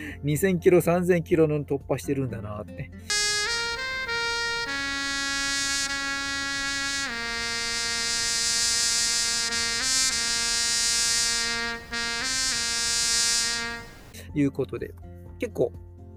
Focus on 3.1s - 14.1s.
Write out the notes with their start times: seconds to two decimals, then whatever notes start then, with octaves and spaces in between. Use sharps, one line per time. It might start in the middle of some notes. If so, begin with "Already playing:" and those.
Already playing: G#4
3.47 A#4
3.77 C5
4.08 A#4
4.67 C#4
5.89 C#4
7.10 A#3
9.50 A#3
9.81 C4
10.11 A#3
11.93 A#3
12.22 C4
12.53 A#3